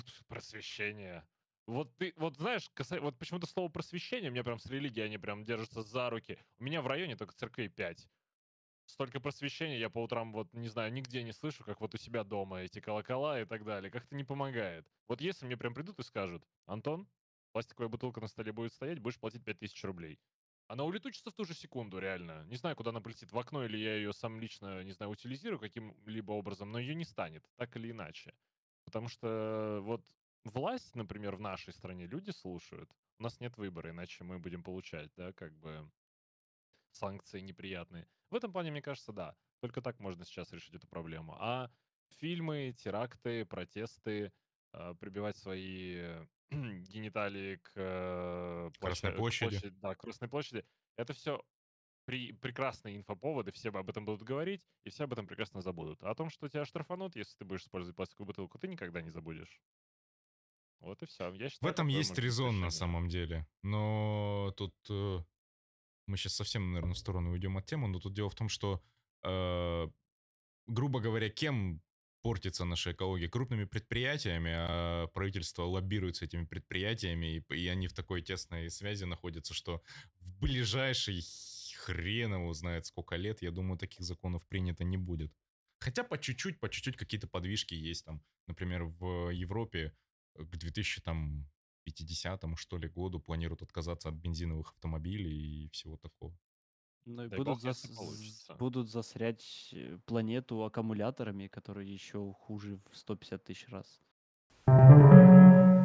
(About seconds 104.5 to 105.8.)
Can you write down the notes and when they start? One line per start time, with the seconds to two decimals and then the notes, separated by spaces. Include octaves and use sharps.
104.68 C3
104.79 C3
104.89 D3
105.00 C#3
105.11 F#3